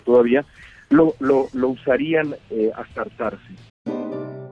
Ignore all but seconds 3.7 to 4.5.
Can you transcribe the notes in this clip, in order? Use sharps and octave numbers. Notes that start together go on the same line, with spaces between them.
B3 D4 D#4 G4 A4 C5
C3 G3 D5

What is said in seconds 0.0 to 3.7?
todavía, lo, lo, lo usarían eh, hasta hartarse.